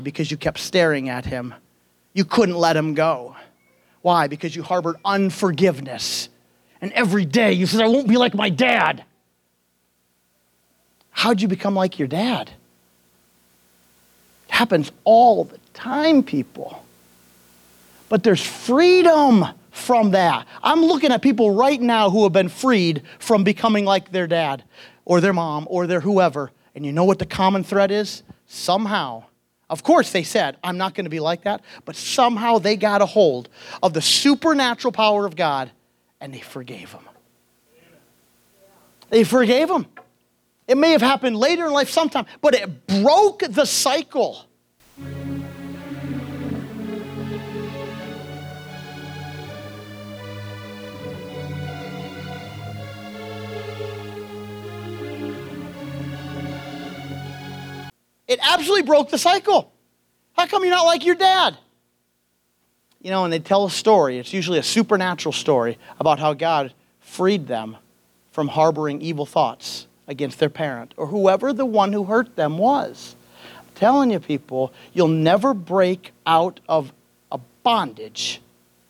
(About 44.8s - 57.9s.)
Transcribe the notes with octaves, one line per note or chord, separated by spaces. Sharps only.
F2 C#3 C#4
D4
B3
F#2 C#3 A3
G#4
A4
C#5
F#2 D3 F#5
F#5
G#5
F#5
G#2 D5
B4
F#2 D3 B4
F#5
F5
F5
G#2 F5
C#5
A4
G#4
G#2
F4
D4
F2 C#3 D4
C#5
F#5
F5
F#2 C#3 F#5
G#5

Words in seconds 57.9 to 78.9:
It absolutely broke the cycle. How come you're not like your dad? You know, and they tell a story, it's usually a supernatural story about how God freed them from harboring evil thoughts against their parent or whoever the one who hurt them was. I'm telling you, people, you'll never break out of a bondage